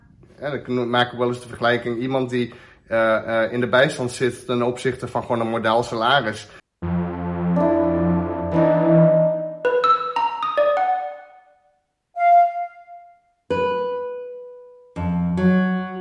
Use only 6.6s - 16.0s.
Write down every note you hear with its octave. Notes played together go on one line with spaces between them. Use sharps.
F2
D4 E4
E3 B3 D4 D#4
B4
E6
A#5
D#6
D5
F#5
F5
B4
F2
F#3